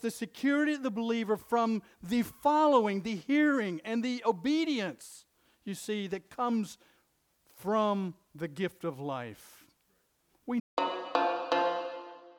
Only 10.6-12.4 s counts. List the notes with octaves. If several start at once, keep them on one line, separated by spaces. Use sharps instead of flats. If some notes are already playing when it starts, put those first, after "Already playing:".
F#3
F3
F3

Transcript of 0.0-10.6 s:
the security of the believer from the following, the hearing, and the obedience, you see, that comes from the gift of life. We